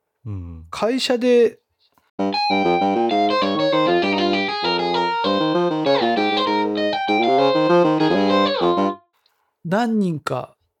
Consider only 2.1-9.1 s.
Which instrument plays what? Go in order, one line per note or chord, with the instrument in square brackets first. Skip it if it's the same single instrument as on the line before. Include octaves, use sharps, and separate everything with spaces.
[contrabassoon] G2
[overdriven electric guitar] G#5
[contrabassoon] G2 [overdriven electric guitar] G5
[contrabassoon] F2
G2
A#2
[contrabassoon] G#2 [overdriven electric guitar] F5
[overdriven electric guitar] C5
[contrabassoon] G2 [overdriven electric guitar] C#5
[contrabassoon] D#3 [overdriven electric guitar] C#5
[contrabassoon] D#3 [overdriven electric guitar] C5
[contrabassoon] F2 [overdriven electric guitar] F4
[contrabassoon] G2 [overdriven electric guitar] G4
[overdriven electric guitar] D#4
F4
G4
G#4
[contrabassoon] F2 [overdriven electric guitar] A#4
[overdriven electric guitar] G#4
A#4
[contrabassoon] G2 [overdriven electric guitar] C5
[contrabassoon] D#3
F3
D#3
[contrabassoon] C#3 [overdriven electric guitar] C#5
[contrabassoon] A#2 [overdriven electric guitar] F4
[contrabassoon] G#2 [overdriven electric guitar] G4
[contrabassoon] G#2
[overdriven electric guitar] C5
[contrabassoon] G#2 [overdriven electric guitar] A#4
[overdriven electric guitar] D#5
G5
[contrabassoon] G#2 [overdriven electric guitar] G5
[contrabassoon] A#2
[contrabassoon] C3 [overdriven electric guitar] F5
[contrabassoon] C#3 [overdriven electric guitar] C5
[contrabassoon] D#3
F3
D#3
[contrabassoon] D#3 [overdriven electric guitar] G#4
[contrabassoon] F2
G2
[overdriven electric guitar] C5
C#5
[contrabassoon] F2 [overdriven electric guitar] F4
[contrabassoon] G2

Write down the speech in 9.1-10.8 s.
何人か